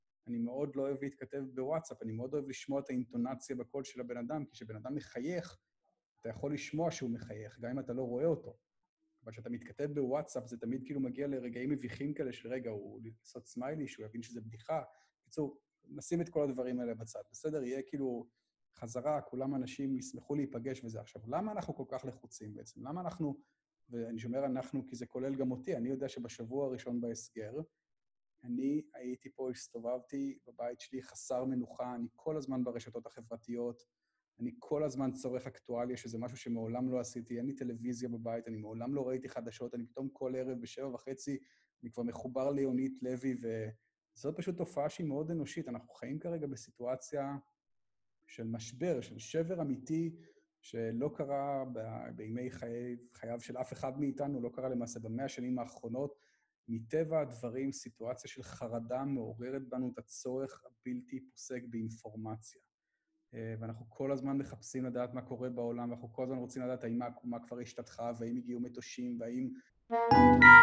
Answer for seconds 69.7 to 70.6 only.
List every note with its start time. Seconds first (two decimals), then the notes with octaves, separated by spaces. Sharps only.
69.92 A#3
70.11 E2 G2 C3 B4 G#5
70.42 A#4 B5 B6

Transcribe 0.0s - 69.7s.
אני מאוד לא אוהב להתכתב בוואטסאפ, אני מאוד אוהב לשמוע את האינטונציה בקול של הבן אדם, כי כשבן אדם מחייך, אתה יכול לשמוע שהוא מחייך, גם אם אתה לא רואה אותו. אבל כשאתה מתכתב בוואטסאפ, זה תמיד כאילו מגיע לרגעים מביכים כאלה של רגע, הוא לעשות סמיילי, שהוא יבין שזה בדיחה. בקיצור, נשים את כל הדברים האלה בצד, בסדר? יהיה כאילו חזרה, כולם אנשים ישמחו להיפגש וזה. עכשיו, למה אנחנו כל כך לחוצים בעצם? למה אנחנו, ואני שומר אנחנו כי זה כולל גם אותי, אני יודע שבשבוע הראשון בהסגר, אני הייתי פה, הסתובבתי בבית שלי חסר מנוחה, אני כל הזמן ברשתות החברתיות, אני כל הזמן צורך אקטואליה, שזה משהו שמעולם לא עשיתי, אין לי טלוויזיה בבית, אני מעולם לא ראיתי חדשות, אני פתאום כל ערב בשבע וחצי, אני כבר מחובר ליונית לוי, וזאת פשוט תופעה שהיא מאוד אנושית. אנחנו חיים כרגע בסיטואציה של משבר, של שבר אמיתי, שלא קרה בימי חייו, חייו של אף אחד מאיתנו, לא קרה למעשה במאה השנים האחרונות. מטבע הדברים, סיטואציה של חרדה מעוררת בנו את הצורך הבלתי פוסק באינפורמציה. אה, ואנחנו כל הזמן מחפשים לדעת מה קורה בעולם, ואנחנו כל הזמן רוצים לדעת האם העקומה כבר השתתחה, והאם הגיעו מטושים, והאם